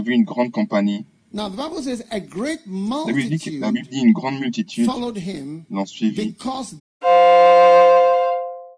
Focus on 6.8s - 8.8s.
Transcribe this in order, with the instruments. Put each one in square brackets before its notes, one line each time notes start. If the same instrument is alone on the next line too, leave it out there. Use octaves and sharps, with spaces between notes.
[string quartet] C5 F5